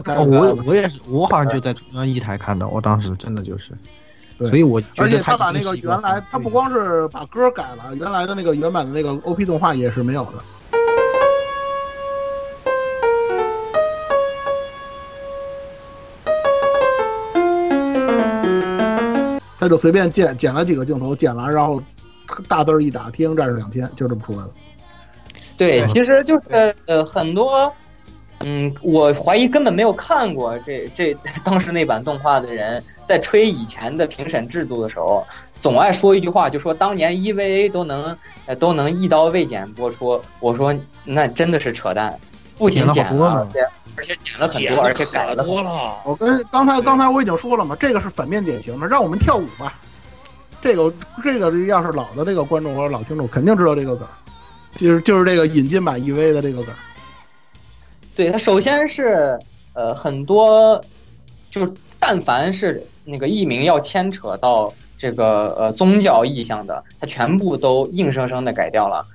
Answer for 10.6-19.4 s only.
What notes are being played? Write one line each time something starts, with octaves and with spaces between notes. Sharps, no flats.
A#4
A#4
C5
C5
C#5
C5
A#4
F#4
A4
D#5
C#5
C#5
D#5
C#5
C#5
C#5
C5
A4
F4
C#4
C4
A#3
A3
F#3
F#3
A3
A#3
C#4